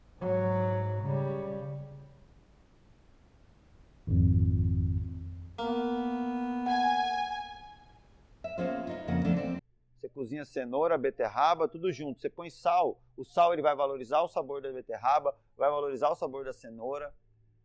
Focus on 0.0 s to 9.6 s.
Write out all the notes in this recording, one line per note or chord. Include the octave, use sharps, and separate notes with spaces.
G#2 F#3
C#3 G3
G#1 F2
A#3 B3
F#5 G#5
E5
A#3 B3 C#4 F4 G#4 C5
B3 D#4 F4
F2 C#3 A#3 F#5
F3 A3 B3 D4 F4
C4 D5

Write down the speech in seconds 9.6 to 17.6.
Você cozinha cenoura, beterraba, tudo junto. Você põe sal, o sal ele vai valorizar o sabor da beterraba, vai valorizar o sabor da cenoura.